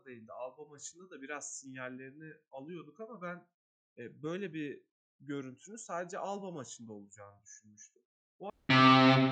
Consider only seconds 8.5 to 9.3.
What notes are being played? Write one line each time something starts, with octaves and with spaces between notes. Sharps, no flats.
C3